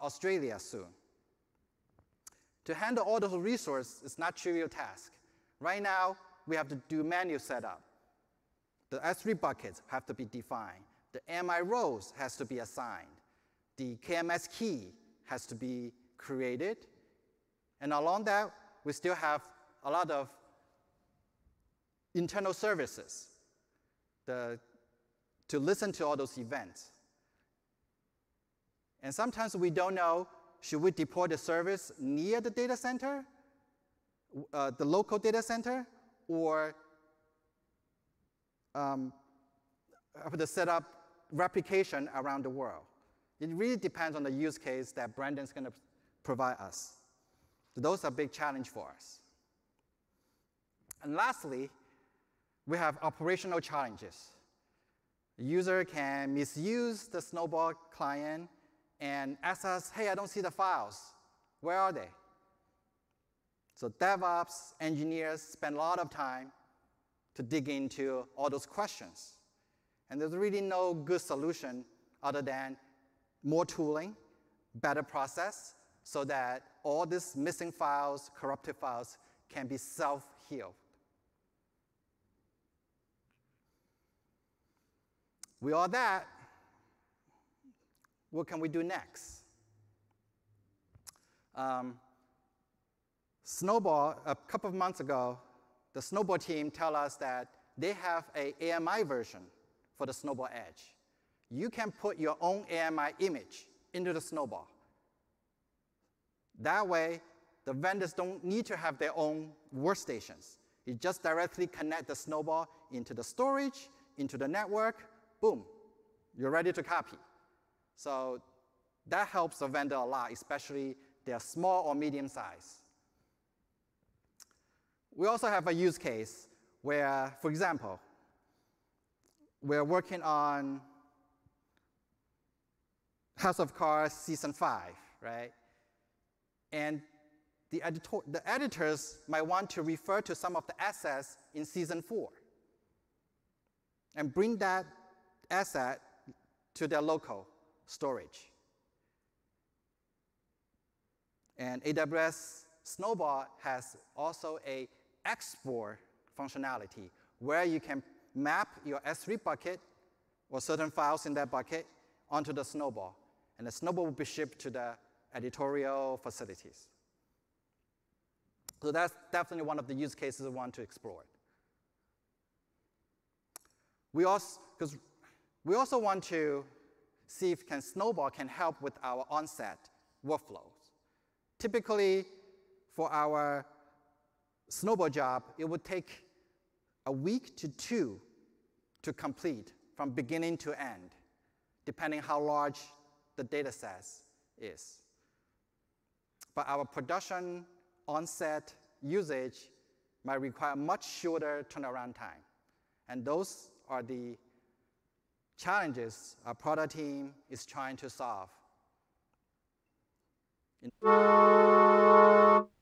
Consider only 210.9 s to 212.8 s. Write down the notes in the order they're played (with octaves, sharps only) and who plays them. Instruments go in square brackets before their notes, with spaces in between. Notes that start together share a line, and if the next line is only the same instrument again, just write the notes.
[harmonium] G#3 F#4 A4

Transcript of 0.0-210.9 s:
Australia soon. To handle all those resources is not trivial task. Right now, we have to do manual setup. The S3 buckets have to be defined. The IAM roles has to be assigned. The KMS key has to be created. And along that, we still have a lot of internal services the, to listen to all those events. And sometimes we don't know, should we deploy the service near the data center, uh, the local data center, or um, to set up replication around the world. It really depends on the use case that Brandon's going to provide us. So those are big challenge for us. And lastly, we have operational challenges. The user can misuse the Snowball client and ask us, hey, I don't see the files. Where are they? So DevOps engineers spend a lot of time to dig into all those questions. And there's really no good solution other than more tooling, better process, so that all these missing files, corrupted files, can be self-healed. We all that. What can we do next? Um, Snowball, a couple of months ago, the Snowball team tell us that they have a AMI version for the Snowball Edge. You can put your own AMI image into the Snowball. That way, the vendors don't need to have their own workstations. You just directly connect the Snowball into the storage, into the network, boom, you're ready to copy. So that helps the vendor a lot, especially they're small or medium size. We also have a use case where, for example, we're working on House of Cards season five, right? And the, editor, the editors might want to refer to some of the assets in season four and bring that asset to their local storage. And AWS Snowball has also a export functionality where you can map your S3 bucket or certain files in that bucket onto the Snowball. And the Snowball will be shipped to the editorial facilities. So that's definitely one of the use cases we want to explore. We also, because we also want to see if can Snowball can help with our onset workflows. Typically, for our Snowball job, it would take a week to two to complete from beginning to end, depending how large the data set is. But our production onset usage might require much shorter turnaround time. And those are the challenges our product team is trying to solve in